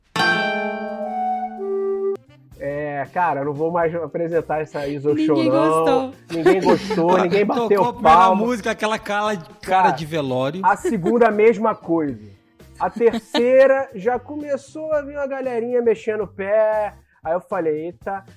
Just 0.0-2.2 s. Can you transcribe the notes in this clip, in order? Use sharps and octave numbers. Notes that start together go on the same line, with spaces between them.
F3 A3 G5
G#3
D#5
F#5
G4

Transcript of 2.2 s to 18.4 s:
É, cara, eu não vou mais apresentar essa ISO ninguém Show, não. Gostou. Ninguém gostou, ninguém bateu Tocou a primeira música, aquela cara, cara, cara de velório. A segunda, a mesma coisa. A terceira, já começou a vir uma galerinha mexendo o pé. Aí eu falei, eita.